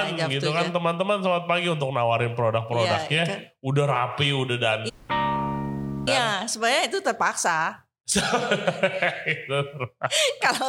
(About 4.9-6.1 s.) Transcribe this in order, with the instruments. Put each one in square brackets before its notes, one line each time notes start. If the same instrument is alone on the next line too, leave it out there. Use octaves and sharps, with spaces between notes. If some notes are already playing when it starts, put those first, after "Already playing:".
[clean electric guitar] C#2 D5 A#5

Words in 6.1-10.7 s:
Iya, sebenarnya itu terpaksa. Kalau